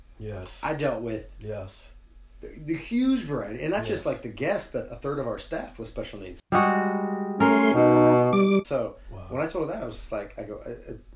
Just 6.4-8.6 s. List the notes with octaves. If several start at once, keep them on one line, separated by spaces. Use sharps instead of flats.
G3 G#3 F#4
A3 C#4 A#4 C6
B2 D#4
G3 D6